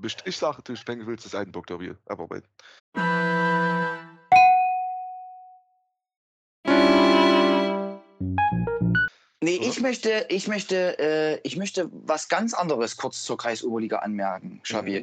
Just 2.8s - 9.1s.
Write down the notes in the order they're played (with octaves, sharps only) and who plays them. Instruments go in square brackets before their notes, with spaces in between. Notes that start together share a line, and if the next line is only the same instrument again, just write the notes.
[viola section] E3 A5 B5 [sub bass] F3 [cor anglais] B4 [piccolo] G6
[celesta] F#5 D#7
[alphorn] G3 [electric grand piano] C#4 D4 [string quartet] E4 [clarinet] F4
[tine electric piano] F#2
G#5
A#1
A#4
A#1
F#6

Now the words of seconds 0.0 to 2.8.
Ich sage, du willst das Altenburg-Derby abarbeiten.